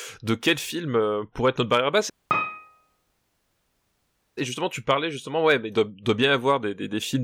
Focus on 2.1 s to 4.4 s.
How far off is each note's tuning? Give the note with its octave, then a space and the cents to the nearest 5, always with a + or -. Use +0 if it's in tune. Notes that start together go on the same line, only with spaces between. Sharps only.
D#6 +15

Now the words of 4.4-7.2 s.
Et justement, tu parlais justement, ouais, mais il doit, bien avoir des, des, des films